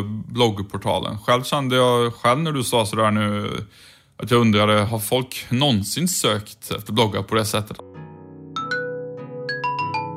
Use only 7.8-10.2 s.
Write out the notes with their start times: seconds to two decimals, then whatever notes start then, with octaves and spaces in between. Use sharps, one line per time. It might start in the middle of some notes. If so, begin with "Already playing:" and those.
Already playing: F#2 B3
7.94 D#3 A3 C#4
8.56 B2 G#3 B3 E6
8.71 F#6
9.17 C#3 G#3 B3
9.49 G#6
9.64 B5
9.79 G#2 E3 B3 E4 B5
9.94 A5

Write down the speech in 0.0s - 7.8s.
bloggportalen. Själv kände jag, själv när du sa sådär nu, att jag undrade, har folk någonsin sökt efter bloggar på det sättet?